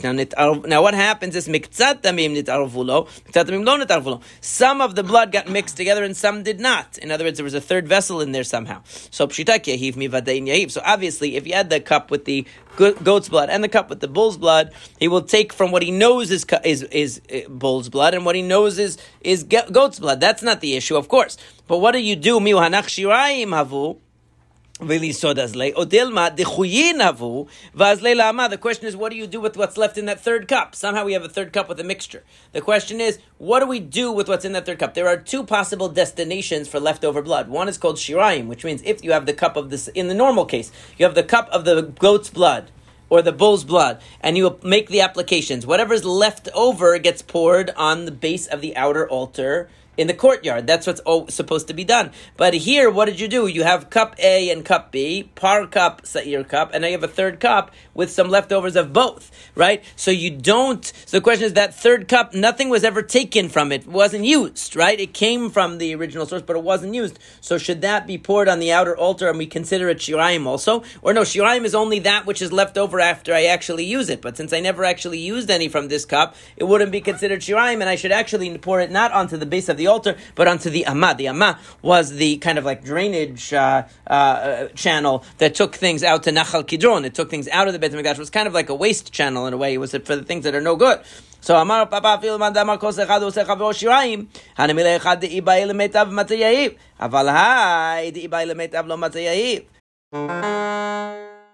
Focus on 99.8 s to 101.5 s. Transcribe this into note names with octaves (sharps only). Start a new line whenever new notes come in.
D3
F3
G#3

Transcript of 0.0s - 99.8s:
Now, now what happens is. Some of the blood got mixed together and some did not. In other words, there was a third vessel in there somehow. So. So obviously, if you had the cup with the goat's blood and the cup with the bull's blood, he will take from what he knows is is is uh, bull's blood and what he knows is is goat's blood. That's not the issue, of course. But what do you do? The question is, what do you do with what's left in that third cup? Somehow we have a third cup with a mixture. The question is, what do we do with what's in that third cup? There are two possible destinations for leftover blood. One is called shirayim, which means if you have the cup of this, in the normal case, you have the cup of the goat's blood or the bull's blood, and you make the applications. Whatever's left over gets poured on the base of the outer altar in the courtyard. That's what's supposed to be done. But here, what did you do? You have cup A and cup B, par cup, sa'ir cup, and now you have a third cup with some leftovers of both, right? So you don't. So the question is that third cup, nothing was ever taken from it, it wasn't used, right? It came from the original source, but it wasn't used. So should that be poured on the outer altar and we consider it shiraim also? Or no, shiraim is only that which is left over after I actually use it. But since I never actually used any from this cup, it wouldn't be considered shiraim, and I should actually pour it not onto the base of the the altar, but onto the Amma. The Amma was the kind of like drainage uh, uh, channel that took things out to Nachal Kidron. It took things out of the Beit HaMikdash. It was kind of like a waste channel in a way. It was for the things that are no good. So Amar Papa Fil Man Damar Kos Echad Ose Chavro Shirayim Hanamile Echad De'i Ba'i Lemetav Matzayahiv Aval Hai De'i Ba'i Lemetav Lo Matzayahiv